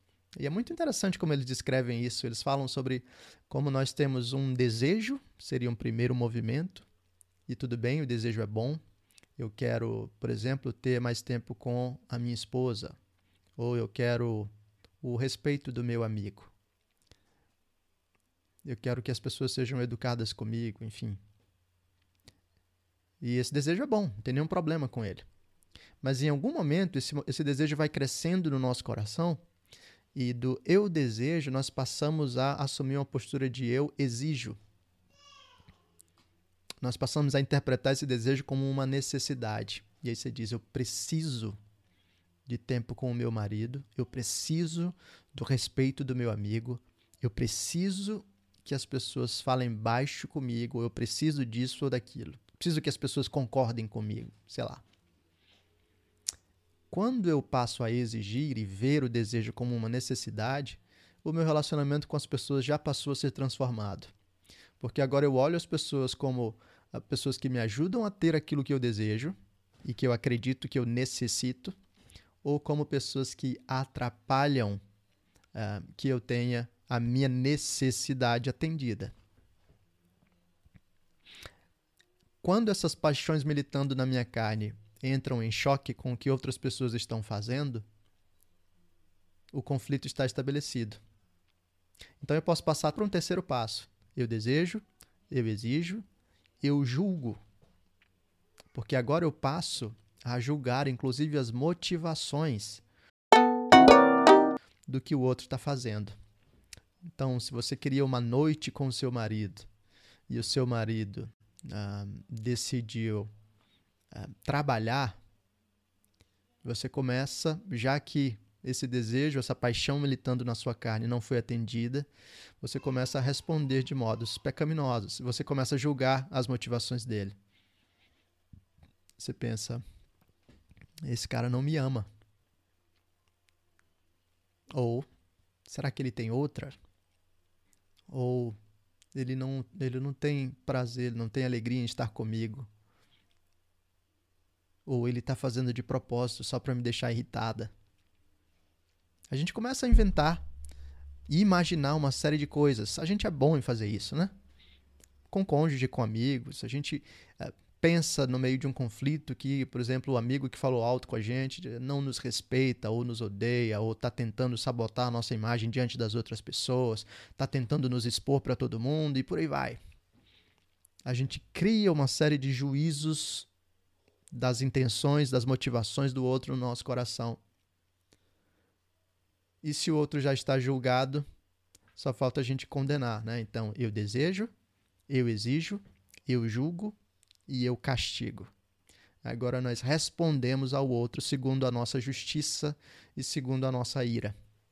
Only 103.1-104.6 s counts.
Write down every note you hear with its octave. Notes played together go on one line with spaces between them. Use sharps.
B3 A4
D#3 C4 E4 F#4 F#5
A#4 B4 C#5 D5
D#4 G4